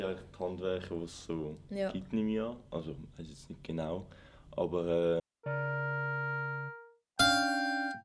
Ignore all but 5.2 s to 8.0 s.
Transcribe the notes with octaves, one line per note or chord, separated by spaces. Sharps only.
C#3 A#4 D5
C#4 D4 F5 G5